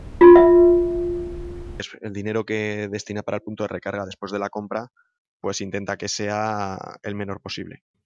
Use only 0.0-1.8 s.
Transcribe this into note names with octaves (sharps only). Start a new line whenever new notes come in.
F4
E5